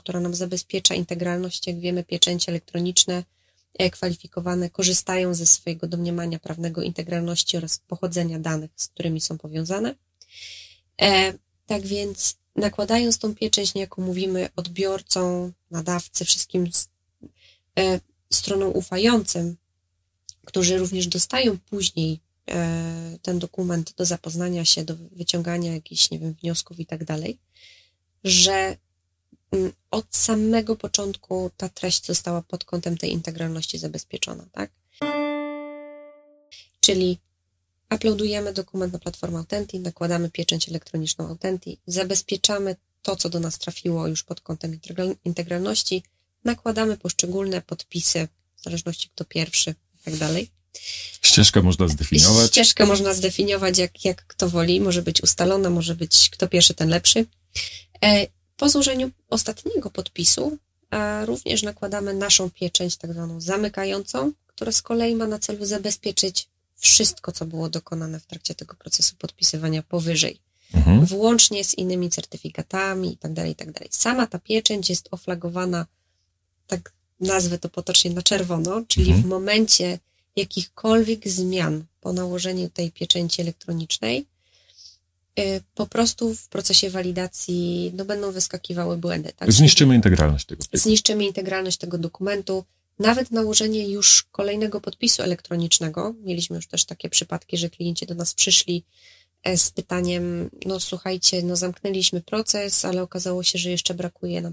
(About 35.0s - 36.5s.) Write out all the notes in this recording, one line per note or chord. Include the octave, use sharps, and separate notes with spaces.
D4